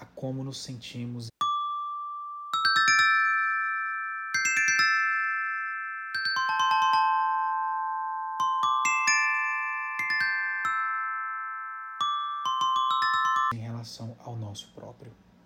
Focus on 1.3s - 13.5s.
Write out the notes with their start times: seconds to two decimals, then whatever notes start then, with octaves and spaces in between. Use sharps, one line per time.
1.41 D6
2.54 E6
2.65 G6
2.76 E6 A6
2.88 A6 D7
2.99 E6 A6
4.34 G6 C7
4.45 C7 E7
4.57 A6 D7
4.68 G6 C7
4.79 E6 A6
6.15 G6
6.25 G6
6.36 C6
6.49 A5
6.60 C6
6.71 A5
6.82 C6
6.93 A5
8.40 C6
8.63 D6
8.85 C7 E7
9.07 A6 D7
9.99 C7
10.10 A6
10.21 G6
10.65 E6
12.01 D6
12.46 C6
12.61 C6
12.76 D6
12.91 E6
13.02 E6 A6
13.14 E6
13.25 C6
13.36 D6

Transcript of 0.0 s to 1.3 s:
como nos sentimos